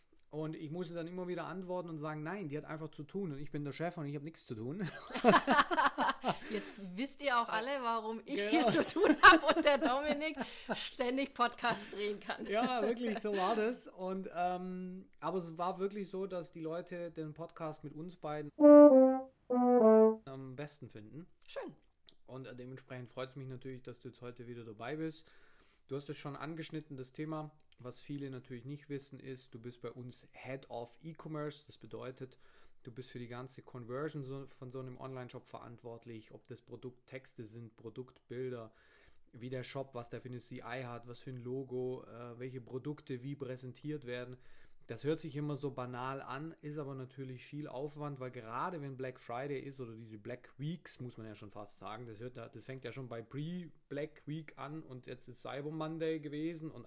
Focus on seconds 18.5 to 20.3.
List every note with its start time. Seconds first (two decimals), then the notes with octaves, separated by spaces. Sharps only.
18.60 D4
18.90 C4
19.50 B3
19.80 A3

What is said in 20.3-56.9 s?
am besten finden. Schön. Und äh, dementsprechend freut es mich natürlich, dass du jetzt heute wieder dabei bist. Du hast es schon angeschnitten, das Thema. Was viele natürlich nicht wissen, ist, du bist bei uns Head of E-Commerce. Das bedeutet, du bist für die ganze Conversion von so einem Online-Shop verantwortlich, ob das Produkttexte sind, Produktbilder, wie der Shop, was der für eine CI hat, was für ein Logo, äh, welche Produkte wie präsentiert werden. Das hört sich immer so banal an, ist aber natürlich viel Aufwand, weil gerade wenn Black Friday ist oder diese Black Weeks, muss man ja schon fast sagen, das, hört, das fängt ja schon bei Pre-Black Week an und jetzt ist Cyber Monday gewesen und